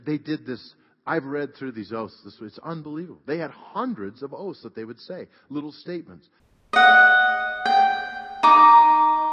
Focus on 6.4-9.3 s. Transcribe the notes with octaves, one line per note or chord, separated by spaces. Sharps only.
D#5 F#5
G5
D#4 D6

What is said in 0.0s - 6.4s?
They did this. I've read through these oaths. This it's unbelievable. They had hundreds of oaths that they would say, little statements.